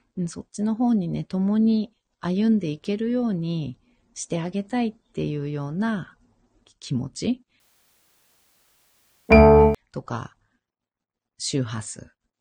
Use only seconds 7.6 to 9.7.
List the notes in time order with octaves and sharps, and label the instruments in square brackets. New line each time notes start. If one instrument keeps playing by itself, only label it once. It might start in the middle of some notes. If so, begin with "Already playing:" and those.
[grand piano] D2 D7 [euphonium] A3